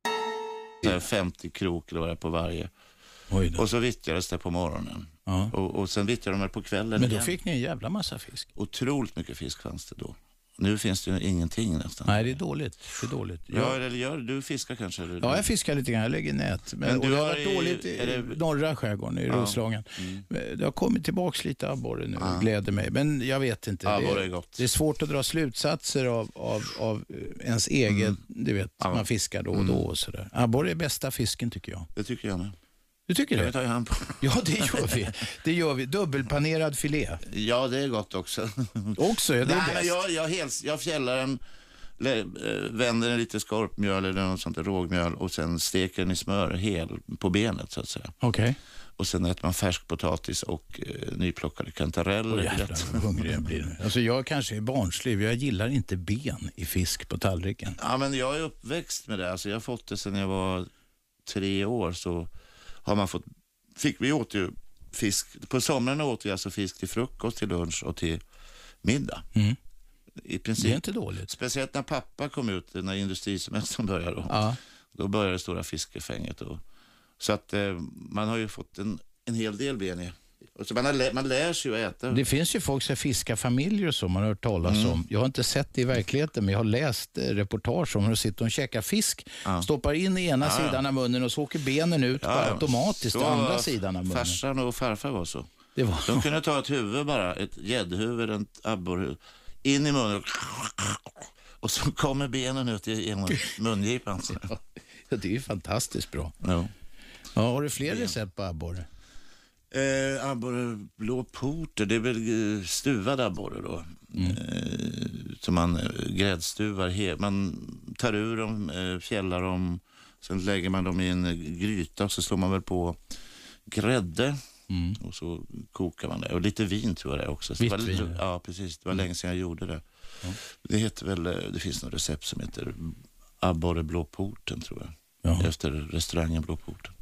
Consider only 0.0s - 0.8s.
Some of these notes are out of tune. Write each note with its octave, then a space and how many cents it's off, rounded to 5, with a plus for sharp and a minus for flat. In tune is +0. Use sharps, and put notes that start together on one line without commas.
A4 +0 A#5 +0